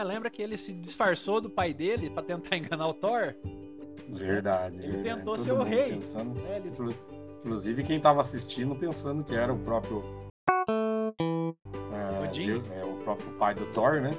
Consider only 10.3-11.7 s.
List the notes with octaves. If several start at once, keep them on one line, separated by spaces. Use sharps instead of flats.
F#4
A3
E3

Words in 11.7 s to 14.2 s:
é, Odin. é, o próprio pai do Thor, né?